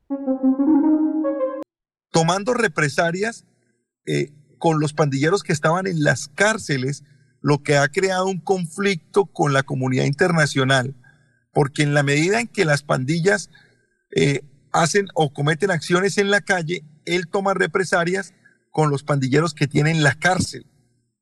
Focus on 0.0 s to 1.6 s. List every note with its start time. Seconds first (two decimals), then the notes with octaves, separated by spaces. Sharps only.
0.10 C#4
0.26 C4
0.43 C4
0.59 C#4
0.67 D#4
0.74 C#4
0.83 D#4
1.23 C#5
1.39 C5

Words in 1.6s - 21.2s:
tomando represalias eh, con los pandilleros que estaban en las cárceles, lo que ha creado un conflicto con la comunidad internacional, porque en la medida en que las pandillas eh, hacen o cometen acciones en la calle, él toma represalias con los pandilleros que tienen la cárcel.